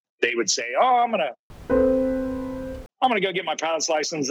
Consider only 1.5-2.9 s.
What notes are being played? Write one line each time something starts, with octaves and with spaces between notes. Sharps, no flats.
C4 A4 B4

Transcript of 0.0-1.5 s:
they would say, "Oh, I'm gonna